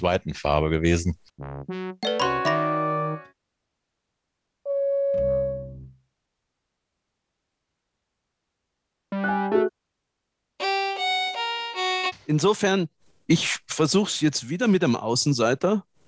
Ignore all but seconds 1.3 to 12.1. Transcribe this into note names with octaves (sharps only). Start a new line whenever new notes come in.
C#2
F#3
A3 B4 D5 F#5
C2 C#4 F#4 C#5 B5 C6
D#3 D5 E5 B5 A#6
C#5
G1 C2
G3
G#5 F#6
A3 F#4 G#4
G4
F#5
A#4
F#4